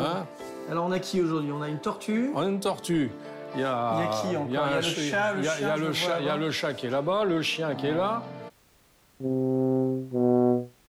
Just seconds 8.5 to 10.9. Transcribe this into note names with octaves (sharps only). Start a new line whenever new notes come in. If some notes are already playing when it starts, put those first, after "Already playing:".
C3
B2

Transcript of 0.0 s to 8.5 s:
Hein Alors, on a qui aujourd'hui? On a une tortue. On a une tortue. Il y a, Il y a qui encore? il y a le chat, le il y a- chat, il y le chat qui est là-bas, le chien qui est là.